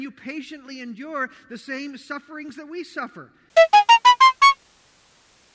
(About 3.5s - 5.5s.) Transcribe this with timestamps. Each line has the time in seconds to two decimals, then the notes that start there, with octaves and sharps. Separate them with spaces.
3.57 E5
3.73 G#5
3.89 A#5
4.05 B5
4.21 C6
4.42 C#6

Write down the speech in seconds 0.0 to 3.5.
you patiently endure the same sufferings that we suffer.